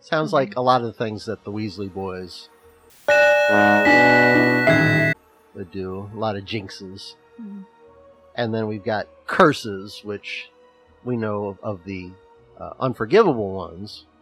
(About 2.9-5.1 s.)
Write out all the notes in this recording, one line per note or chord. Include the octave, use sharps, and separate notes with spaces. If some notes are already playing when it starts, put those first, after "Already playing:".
D5 G#5 F#6 A#6 E7
G#2
B2 D4 G#5 B6
D4 E4
D#1 A1 D#3 E5 G#6 C7